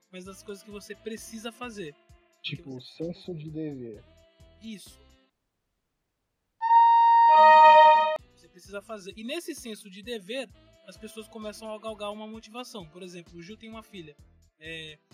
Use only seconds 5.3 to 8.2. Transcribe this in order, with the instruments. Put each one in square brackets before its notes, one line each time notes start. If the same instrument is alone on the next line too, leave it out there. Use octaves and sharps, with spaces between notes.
[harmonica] A#5
[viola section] D#5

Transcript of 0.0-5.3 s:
mas das coisas que você precisa fazer. Tipo, o senso de dever. Isso